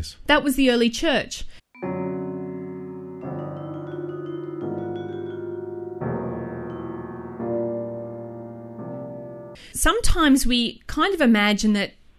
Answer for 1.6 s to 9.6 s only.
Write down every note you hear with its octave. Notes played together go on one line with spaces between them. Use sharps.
B3
F#2 D3 F#3 C4
G1 F2 D3 D4
D#4
E4
F4
F#4
F4
D#4
E4
E4
G#2 D#3 G3 B3 E4 F4
F#4
F#4
G4
F#4
F#4
F4
F1 E2 B2 F#3 A#3
E4
A#2 G3 A#3 D4 F4
C2 C3 F3 A#3 D4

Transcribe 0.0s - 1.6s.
Yes. That was the early church.